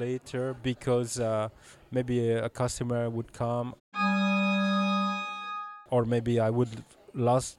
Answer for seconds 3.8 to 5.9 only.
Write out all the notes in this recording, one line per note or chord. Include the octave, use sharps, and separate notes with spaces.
G3 G#5 D#6